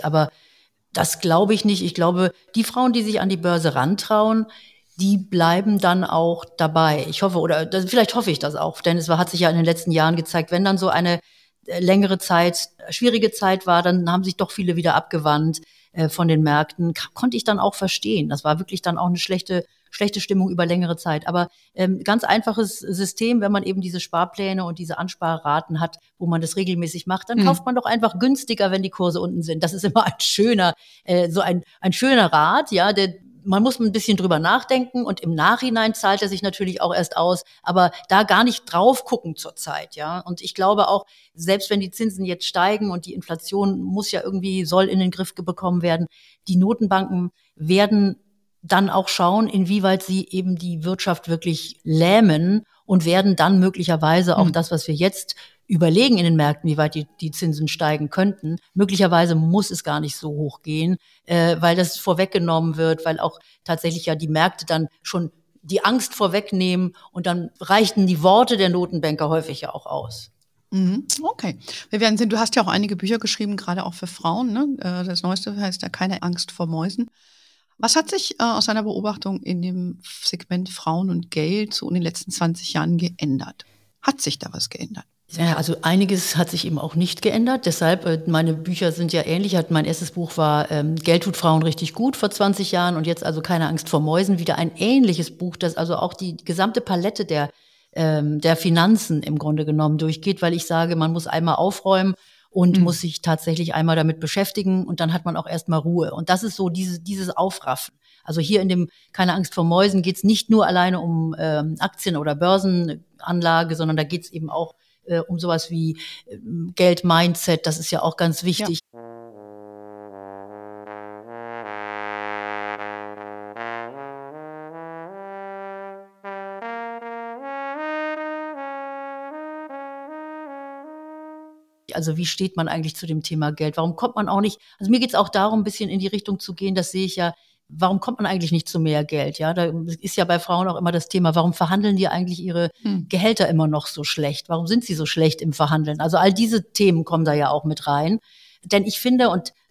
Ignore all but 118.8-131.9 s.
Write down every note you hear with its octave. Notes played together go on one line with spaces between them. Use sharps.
A#2
G#2
G2
G#2
G#2
A#2
G#2
G#2
G#2
A#2
C#3
D#3
E3
G3
G3
A#3
A#3
C#4
D#4
D#4
C#4
D#4
C#4
D#4
C#4
D#4